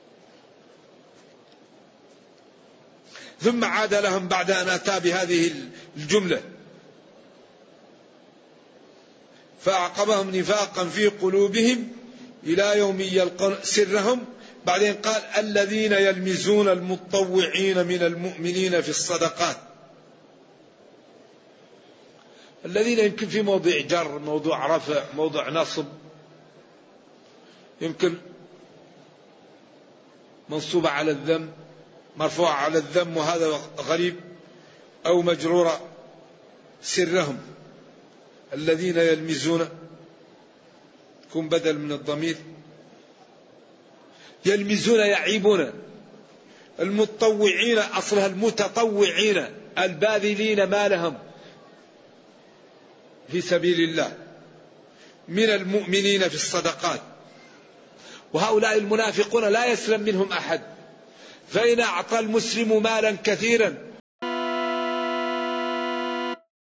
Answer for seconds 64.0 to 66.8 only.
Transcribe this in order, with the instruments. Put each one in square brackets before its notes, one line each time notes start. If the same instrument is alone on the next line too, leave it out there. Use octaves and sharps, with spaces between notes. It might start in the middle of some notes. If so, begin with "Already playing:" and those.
[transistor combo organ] B3 F4 [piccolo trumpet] E5